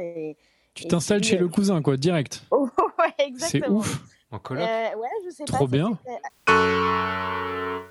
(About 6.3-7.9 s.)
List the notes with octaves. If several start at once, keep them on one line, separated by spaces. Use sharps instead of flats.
F#2 A4 C#6 F#6 D#7